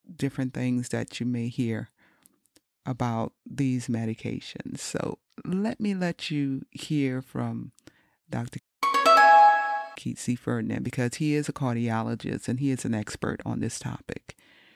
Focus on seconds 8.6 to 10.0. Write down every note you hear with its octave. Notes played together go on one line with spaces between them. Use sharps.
C#6
C#5
E5
G#5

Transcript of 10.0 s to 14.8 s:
Keith C. Ferdinand because he is a cardiologist and he is an expert on this topic.